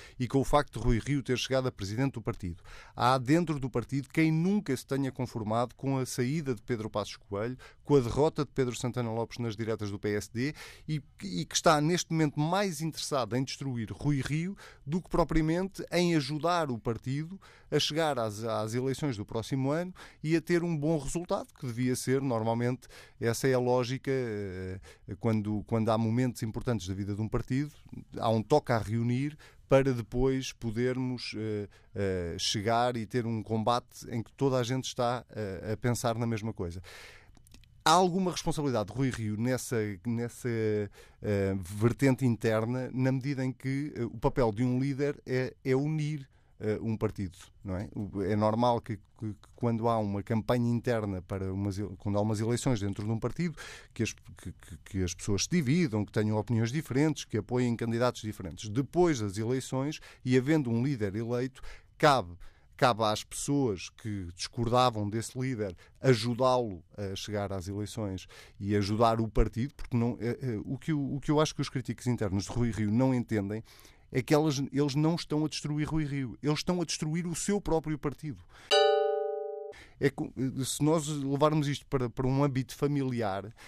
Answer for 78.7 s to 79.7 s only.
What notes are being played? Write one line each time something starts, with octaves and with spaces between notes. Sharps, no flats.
G#4 A4 D5 G5 F#6 F#7